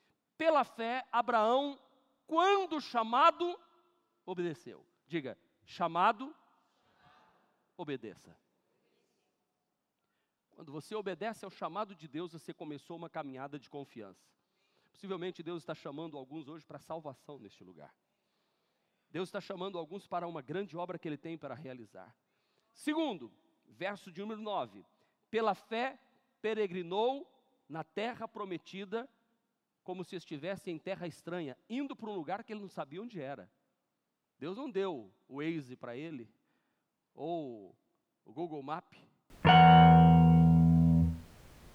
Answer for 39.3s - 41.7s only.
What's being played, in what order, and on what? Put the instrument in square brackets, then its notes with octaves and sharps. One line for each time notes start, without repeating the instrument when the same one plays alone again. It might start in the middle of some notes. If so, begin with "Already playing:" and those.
[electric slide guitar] E2 A#4 F#5